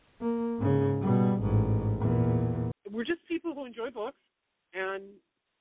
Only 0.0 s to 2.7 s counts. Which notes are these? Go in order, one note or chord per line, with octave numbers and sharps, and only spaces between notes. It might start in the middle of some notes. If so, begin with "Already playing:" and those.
A#3
G#2 C#3
B2 G3
A1 G#2
E2 A#2